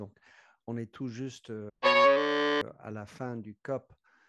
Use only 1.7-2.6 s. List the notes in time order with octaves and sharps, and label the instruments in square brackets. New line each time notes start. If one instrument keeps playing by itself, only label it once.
[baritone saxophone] B2 [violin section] C#5
[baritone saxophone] B2
C#3
D3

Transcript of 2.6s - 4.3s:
à la fin du COP